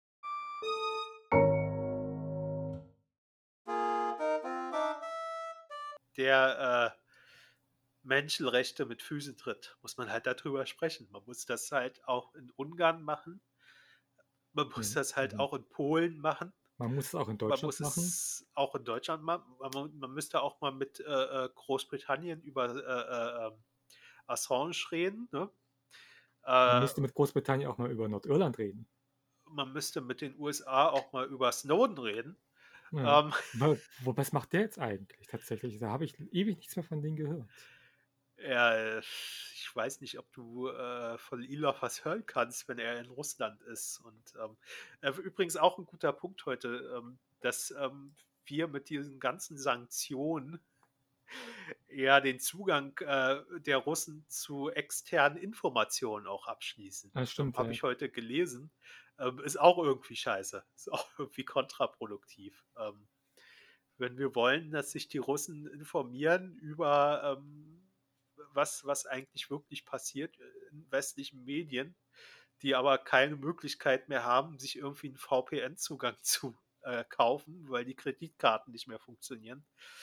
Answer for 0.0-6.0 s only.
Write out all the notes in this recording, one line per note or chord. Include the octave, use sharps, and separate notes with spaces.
D6
A4 D#6
G#1 A#4 C#5 A#5 C#7
A#3 F4 G#4
D#4 A#4
C4 F4
D4 D#4 E5 D6
E5
D5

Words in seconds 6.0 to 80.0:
der äh, Menschenrechte mit Füßen tritt, muss man halt darüber sprechen. Man muss das halt auch in Ungarn machen. Man muss Mhm. das halt Mhm. auch in Polen machen. Man muss es auch in Man Deutschland muss machen. es auch in Deutschland machen. Man, man müsste auch mal mit äh, äh, Großbritannien über äh, äh, ähm, Assange reden. Ne? Man Äh, müsste mit Großbritannien auch mal über Nordirland reden. man müsste mit den USA auch mal über Snowden reden. Ja. Ähm, was macht der jetzt eigentlich tatsächlich? Da habe ich ewig nichts mehr von denen gehört. Ja, ich weiß nicht, ob du äh, von Ilov was hören kannst, wenn er in Russland ist. Und ähm, äh, übrigens auch ein guter Punkt heute, ähm, dass ähm, wir mit diesen ganzen Sanktionen eher den Zugang äh, der Russen zu externen Informationen auch abschließen. Das stimmt. Habe Ja. ich heute gelesen. Ähm, ist auch irgendwie scheiße. Ist auch irgendwie kontraproduktiv. Ähm, wenn wir wollen, dass sich die Russen informieren über ähm, was, was eigentlich wirklich passiert in westlichen Medien, die aber keine Möglichkeit mehr haben, sich irgendwie einen VPN-Zugang zu äh, kaufen, weil die Kreditkarten nicht mehr funktionieren.